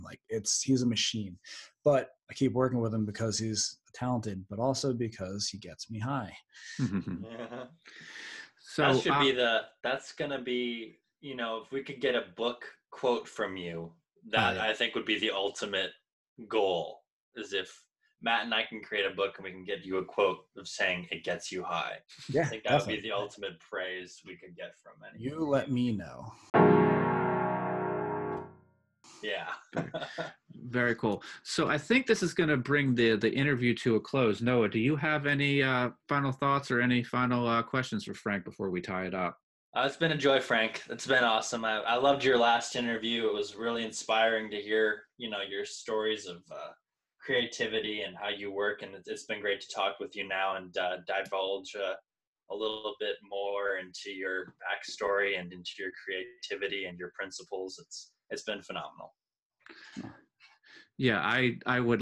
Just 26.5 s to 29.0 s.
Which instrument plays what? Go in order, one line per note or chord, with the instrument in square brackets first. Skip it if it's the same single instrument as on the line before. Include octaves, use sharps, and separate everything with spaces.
[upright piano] F#2 B2 D#3 F3 G#3